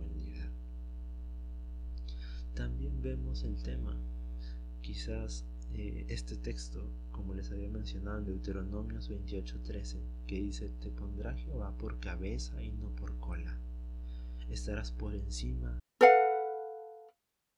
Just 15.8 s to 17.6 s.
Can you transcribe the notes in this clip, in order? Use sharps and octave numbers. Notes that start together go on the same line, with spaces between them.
A4 B4 F5 F#5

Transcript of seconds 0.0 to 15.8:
buen líder. También vemos el tema, quizás eh, este texto, como les había mencionado en Deuteronomios 28:13, que dice, te pondrá Jehová por cabeza y no por cola estarás por encima